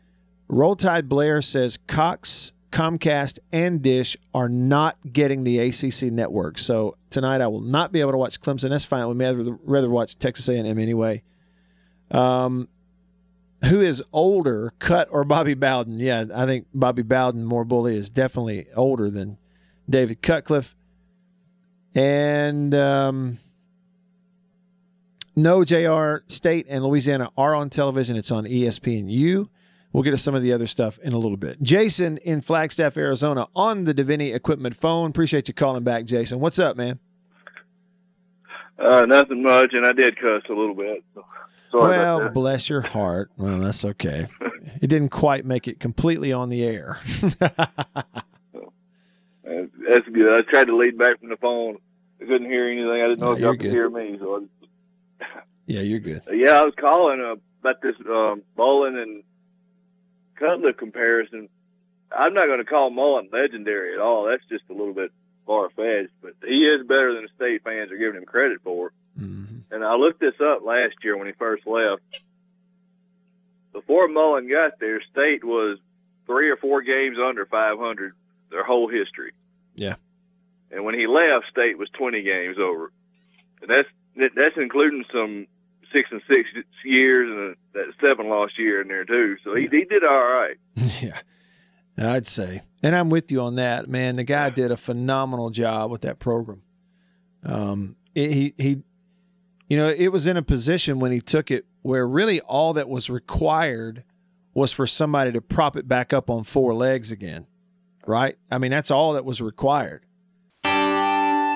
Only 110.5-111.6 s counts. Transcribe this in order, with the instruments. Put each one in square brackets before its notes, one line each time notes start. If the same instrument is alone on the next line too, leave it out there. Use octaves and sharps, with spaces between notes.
[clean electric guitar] D4 G4 [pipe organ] A5